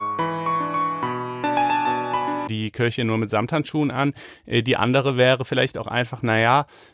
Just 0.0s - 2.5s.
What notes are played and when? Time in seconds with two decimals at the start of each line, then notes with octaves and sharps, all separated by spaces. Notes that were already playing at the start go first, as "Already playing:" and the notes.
Already playing: G#2 G#3 C#6
0.19 E3 B5
0.46 C#6
0.60 D4
0.74 C#6
1.03 B2 B5
1.44 D4 A5
1.57 G#5
1.70 A5
1.85 B2 A5
2.14 B5
2.28 D4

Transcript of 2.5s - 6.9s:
die Kirche nur mit Samthandschuhen an. Äh, die andere wäre vielleicht auch einfach, naja,